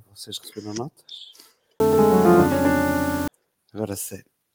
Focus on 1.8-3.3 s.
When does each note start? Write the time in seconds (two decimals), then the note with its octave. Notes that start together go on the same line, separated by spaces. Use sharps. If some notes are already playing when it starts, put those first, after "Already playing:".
Already playing: F2 D3 A3 A4
1.93 A4
1.98 G#3 G#4
2.11 F#3 F#4
2.25 F3 F4
2.38 F2 C#3 D4
2.51 C#4
2.65 D4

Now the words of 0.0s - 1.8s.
Vocês receberam notas?